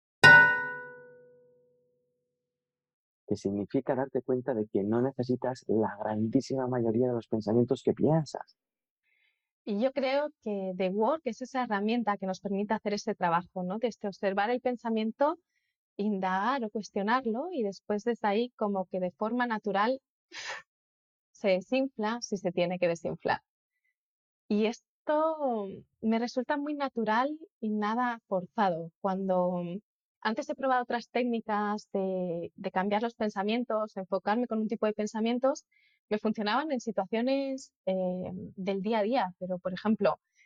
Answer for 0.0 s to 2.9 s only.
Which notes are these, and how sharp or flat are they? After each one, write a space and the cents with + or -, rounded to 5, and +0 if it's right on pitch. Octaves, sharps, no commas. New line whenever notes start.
B4 +0 A#5 +0